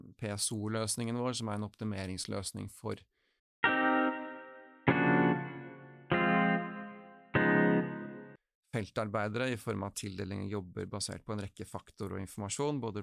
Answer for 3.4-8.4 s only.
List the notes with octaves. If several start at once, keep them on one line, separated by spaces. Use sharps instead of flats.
C4 D#4 G4 A#4
C#3 F3 A#3 D4 F#4
F3 G#3 C4 F4
C#3 F3 G#3 B3 D#4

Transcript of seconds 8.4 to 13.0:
feltarbeidere i form av tildeling av jobber basert på en rekke faktorer og informasjon, både